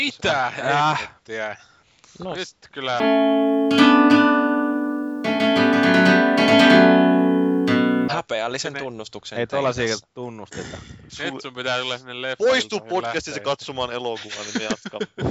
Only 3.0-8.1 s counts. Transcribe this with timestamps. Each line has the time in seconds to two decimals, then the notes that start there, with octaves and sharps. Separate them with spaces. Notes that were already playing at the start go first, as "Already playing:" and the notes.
Already playing: A3 C#4
3.71 C#4
3.78 B3 D4
4.10 B3 D4
5.24 A3 C#4
5.40 A3 C#4
5.56 G3 B3
5.73 G3 B3
5.83 F#3 A3
5.94 F#3 A3
6.05 G3 B3
6.37 A3 C#4
6.48 A3 C#4
6.59 G3 B3
6.70 F#3 A3
7.68 B2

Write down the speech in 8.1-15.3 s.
häpeällisen sinne- tunnustuksen Ei tuollaisia tässä. tunnusteta. Nyt sun pitää tulla sinne leffa. Poistu podcastissa katsomaan elokuvaa, niin me jatkamme.